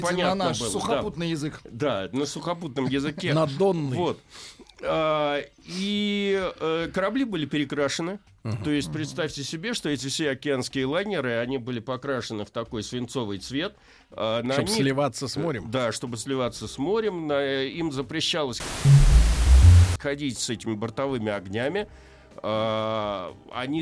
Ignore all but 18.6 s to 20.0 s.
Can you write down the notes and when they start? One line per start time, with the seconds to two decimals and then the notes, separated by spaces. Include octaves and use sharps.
18.85 C#3
18.99 D1
19.11 A1
19.46 C2
19.62 F2